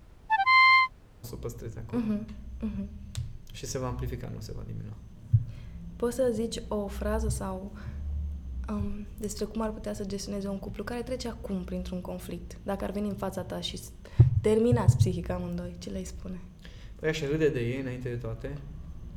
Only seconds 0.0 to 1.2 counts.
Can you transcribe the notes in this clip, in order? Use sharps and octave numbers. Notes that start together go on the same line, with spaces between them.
A5
G5
C6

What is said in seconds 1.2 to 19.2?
să o păstrezi acolo. Uh-huh. Uh-huh. Și se va amplifica, nu se va diminua. Poți să zici o frază sau um, despre cum ar putea să gestioneze un cuplu care trece acum printr-un conflict. Dacă ar veni în fața ta și terminați psihic amândoi, ce le-ai spune? Păi aș râde de ei înainte de toate.